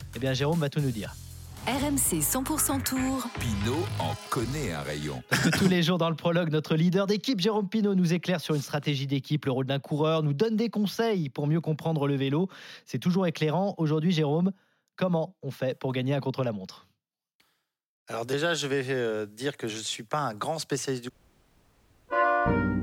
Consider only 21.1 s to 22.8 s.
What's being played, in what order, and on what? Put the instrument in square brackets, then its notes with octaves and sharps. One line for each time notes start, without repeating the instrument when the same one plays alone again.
[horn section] D4 F4 B4
[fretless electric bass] B1 G2 [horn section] A#4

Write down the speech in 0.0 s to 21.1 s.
Eh bien Jérôme va tout nous dire. RMC 100% Tour. Pinot en connaît un rayon. Parce que tous les jours dans le prologue, notre leader d'équipe, Jérôme Pinault, nous éclaire sur une stratégie d'équipe, le rôle d'un coureur, nous donne des conseils pour mieux comprendre le vélo. C'est toujours éclairant. Aujourd'hui, Jérôme, comment on fait pour gagner un contre-la-montre? Alors déjà, je vais euh, dire que je ne suis pas un grand spécialiste du